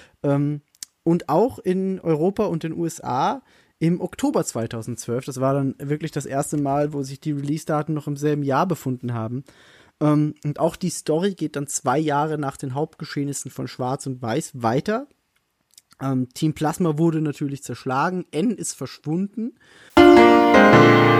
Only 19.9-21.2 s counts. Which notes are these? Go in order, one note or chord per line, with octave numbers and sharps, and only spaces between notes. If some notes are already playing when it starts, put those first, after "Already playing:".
D4 F4
A#3 D4
G#3 C4
A#2 D3